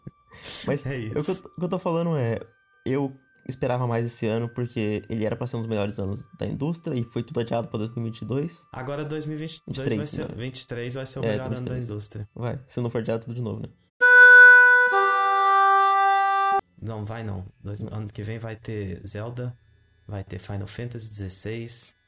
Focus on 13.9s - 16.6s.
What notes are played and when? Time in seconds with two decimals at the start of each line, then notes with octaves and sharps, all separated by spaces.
14.01 B4
14.92 G4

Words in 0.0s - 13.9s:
Mas É o, que eu, isso. o que eu tô falando é. Eu esperava mais esse ano porque ele era pra ser um dos melhores anos da indústria e foi tudo adiado pra 2022. Agora 2022 23, vai ser... né? 23 vai ser o É, melhor ano da 23. indústria. Vai, se não for adiado tudo de novo, né?